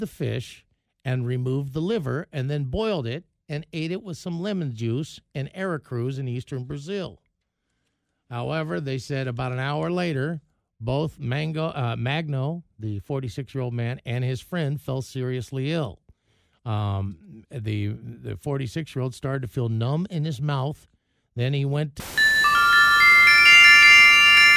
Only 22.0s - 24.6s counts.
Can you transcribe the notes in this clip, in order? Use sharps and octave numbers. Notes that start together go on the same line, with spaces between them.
A6
D6
F6
A6
C7
A6 D7
D7
C7 F7
A6 D7
C7 F7
A6 D7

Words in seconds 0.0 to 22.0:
the fish and removed the liver and then boiled it and ate it with some lemon juice in Aracruz in eastern Brazil. However, they said about an hour later, both Mango, uh, Magno, the 46 year old man, and his friend fell seriously ill. Um, the 46 year old started to feel numb in his mouth. Then he went